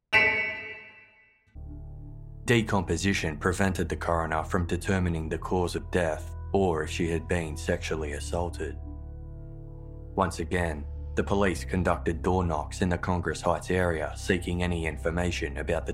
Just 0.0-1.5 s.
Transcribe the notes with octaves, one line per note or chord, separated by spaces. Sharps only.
B6 C#7 D7 E7 F7